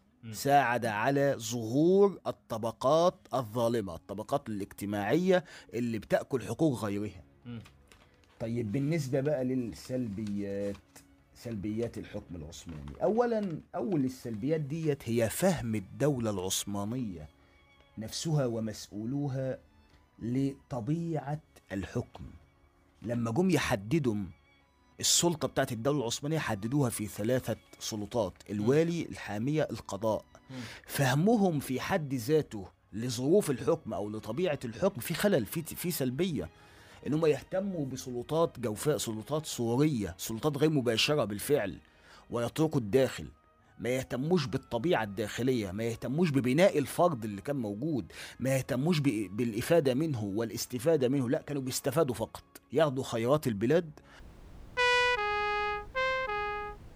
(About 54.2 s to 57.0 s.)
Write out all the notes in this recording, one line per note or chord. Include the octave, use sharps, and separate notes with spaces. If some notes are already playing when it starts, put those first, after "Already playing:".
B4
G#4
C5
G#4